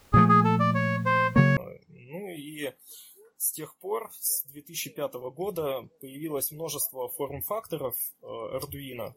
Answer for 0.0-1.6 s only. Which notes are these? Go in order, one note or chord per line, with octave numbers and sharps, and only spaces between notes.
A#2 F3 A3 G#4
G#4
A4
D5
C#5
C5
C#3 F#3 A#3 C#5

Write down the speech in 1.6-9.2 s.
ну и с тех пор, с 2005 года, появилось множество форм-факторов э, Arduino.